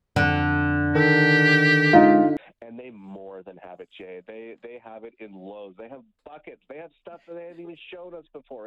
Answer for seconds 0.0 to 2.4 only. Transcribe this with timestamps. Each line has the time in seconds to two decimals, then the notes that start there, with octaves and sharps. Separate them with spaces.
0.16 F2 D3
0.95 D#3 G4 A4
1.93 G#3 D#4 F4